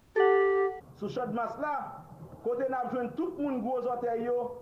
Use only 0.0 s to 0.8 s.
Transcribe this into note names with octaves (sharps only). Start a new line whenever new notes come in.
G4 A4 F#5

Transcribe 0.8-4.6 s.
sou chod mas la, kote nan jwen tout moun gwo zote yo,